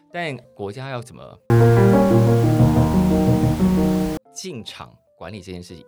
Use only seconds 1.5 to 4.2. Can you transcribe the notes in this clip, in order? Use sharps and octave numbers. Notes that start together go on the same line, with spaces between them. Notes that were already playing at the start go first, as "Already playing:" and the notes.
Already playing: A#2
A#3
G3
C#4
A#2
A#3
D#3
D#2
D#2
F#3
D#3
D#2
D#2
F#3
D#3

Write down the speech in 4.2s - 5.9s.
进场管理这件事情？